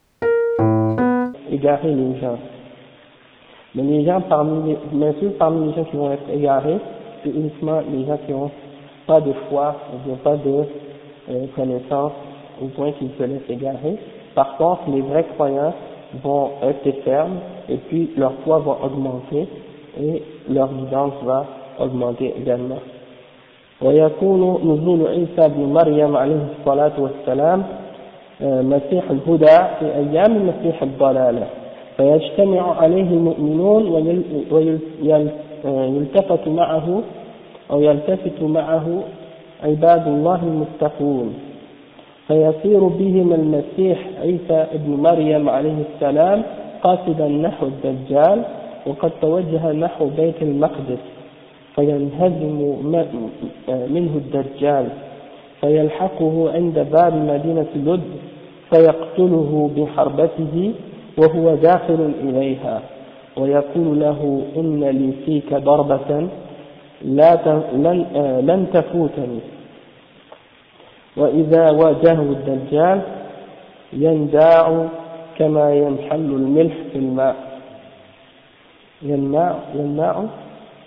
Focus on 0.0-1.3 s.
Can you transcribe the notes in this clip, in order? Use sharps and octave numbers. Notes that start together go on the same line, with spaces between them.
A#4
A2
B3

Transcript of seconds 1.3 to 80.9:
égarer les gens. Mais les gens parmi les, bien sûr parmi les gens qui vont être égarés, c'est uniquement les gens qui n'ont pas de foi, ou bien pas de euh, connaissance au point qu'ils se laissent égarer. Par contre, les vrais croyants vont rester fermes et puis leur foi va augmenter et leur guidance va augmenter également. ويكون نزول عيسى بن مريم عليه الصلاة والسلام مسيح الهدى في أيام مسيح الضلالة. فيجتمع عليه المؤمنون ويلتفت معه أو يلتفت معه عباد الله المتقون. فيصير بهم المسيح عيسى ابن مريم عليه السلام قاصدا نحو الدجال وقد توجه نحو بيت المقدس. فينهزم منه الدجال. فيلحقه عند باب مدينة لد. فيقتله بحربته وهو داخل إليها ويقول له إن لي فيك ضربة لا لن, لن تفوتني. وإذا واجهه الدجال ينداع كما ينحل الملح في الماء. ينداع ينداع